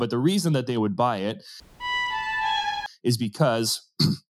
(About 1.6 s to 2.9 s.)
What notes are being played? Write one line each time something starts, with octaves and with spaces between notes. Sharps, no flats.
B5
A5
G#5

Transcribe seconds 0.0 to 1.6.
But the reason that they would buy it